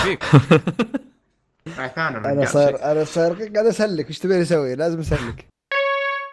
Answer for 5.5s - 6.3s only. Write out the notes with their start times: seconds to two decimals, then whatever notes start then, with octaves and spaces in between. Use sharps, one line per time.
5.71 C#5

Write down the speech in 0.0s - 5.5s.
فيك أنا. صاير أنا صاير قاعد أسلك إيش تبيني أسوي؟ لازم أسلك.